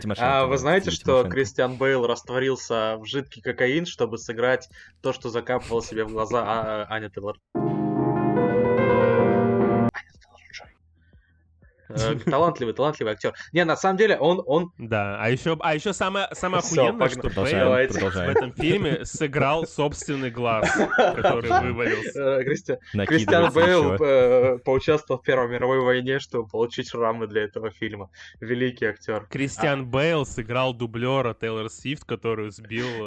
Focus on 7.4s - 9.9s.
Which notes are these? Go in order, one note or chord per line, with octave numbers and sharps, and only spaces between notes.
C3 D#3 G#3 F4
C3 D#3 G#3 F4
F4
A#2 G3 B4
B4
B4
A#2 G3 C5
B4
A#4
B4
A#2 G3
A#2 G3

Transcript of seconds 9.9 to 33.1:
Аня Талантливый, талантливый актер. Не, на самом деле он, он Да, а еще, а еще самое, самое охуенное, что Давайте. в этом фильме сыграл собственный глаз, который вывалился. э, Кристи- Кристиан Бейл э, поучаствовал в Первой мировой войне, чтобы получить шрамы для этого фильма. Великий актер. Кристиан Бейл сыграл дублера Тейлор Свифт, которую сбил...